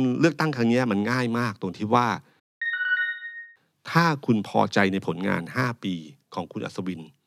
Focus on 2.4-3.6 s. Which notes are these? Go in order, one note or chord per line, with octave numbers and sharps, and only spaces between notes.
A#6
F#6
F#6
A#6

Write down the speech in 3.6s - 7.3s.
ถ้าคุณพอใจในผลงาน 5 ปี ของคุณอัศวิน